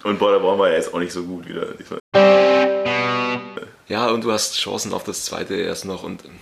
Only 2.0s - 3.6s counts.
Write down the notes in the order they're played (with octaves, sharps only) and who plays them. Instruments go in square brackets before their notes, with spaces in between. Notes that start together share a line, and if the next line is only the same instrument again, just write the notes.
[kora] G3 [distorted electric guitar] C4 C#4
[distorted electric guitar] B2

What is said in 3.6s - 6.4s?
Ja, und du hast Chancen auf das zweite erst noch und